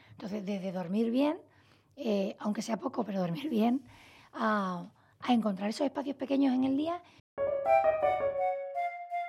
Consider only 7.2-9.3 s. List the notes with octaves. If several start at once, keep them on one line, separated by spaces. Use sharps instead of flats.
C#5
D5
E5 G5
D#5
D5 F#5
C#5
F#5
F5
F5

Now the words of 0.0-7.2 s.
Entonces, desde dormir bien, eh, aunque sea poco, pero dormir bien, a, encontrar esos espacios pequeños en el día